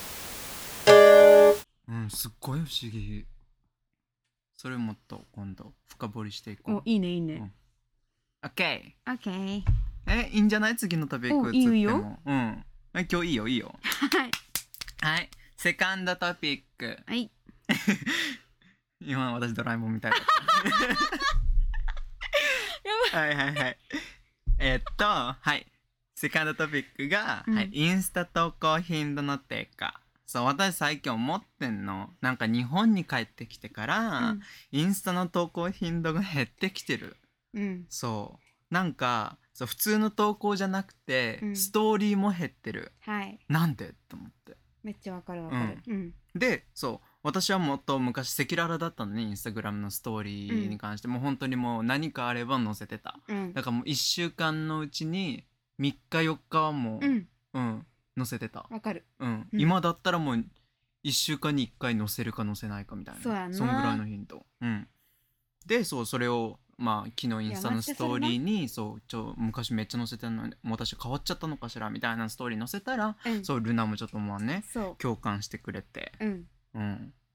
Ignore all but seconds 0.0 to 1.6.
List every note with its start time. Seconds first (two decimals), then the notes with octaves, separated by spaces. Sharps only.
0.87 G#3 D4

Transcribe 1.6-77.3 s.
うんすっごい不思議。それもっと今度深掘りしていこう。おいいねいいね、オッケー。オッケー。えいいんじゃない？次のトピックおいいよいいよ。うん。え今日いいよいいよ。はい。はい。セカンドトピック。はい今私ドラえもんみたい。だったはいはいはい。えーっとはい。セカンドトピックが、うん。はい、インスタ投稿頻度の低下。そう私最近思ってんの。なんか日本に帰ってきてから、インスタの投稿頻度が減ってきてる。うん。うんそう。なんかそう普通の投稿じゃなくて、うん。ストーリーも減ってる。はい。なんで？と思って。めっちゃわかるわかる。うん。でそう私はもっと昔赤裸々だったのねインスタグラムのストーリーに関して、もう本当にもう何かあれば載せてた。うん。だからもう1週間のうちに 3日4日はもう、うん。うん載せてた、わかる。うん。うん。今だったらもう 1週間に1回載せるか載せないかみたいな。そうやな。んぐらいのヒント、うん、でそうそれをまあ昨日インスタのストーリーにそうちょ昔めっちゃ載せてるのに私変わっちゃったのかしらみたいなストーリー載せたらうん。そうルナもちょっともうねそ共感してくれて、ううんうん、